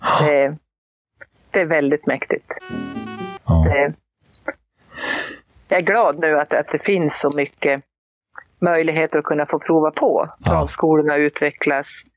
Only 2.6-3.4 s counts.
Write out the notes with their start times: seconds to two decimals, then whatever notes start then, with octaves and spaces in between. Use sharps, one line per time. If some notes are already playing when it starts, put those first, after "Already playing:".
Already playing: F#4
2.69 E2 B2 G#3 C#4
2.95 A2 G4
3.06 F#4
3.17 F#3 G4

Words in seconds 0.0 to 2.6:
Det är, det är väldigt mäktigt.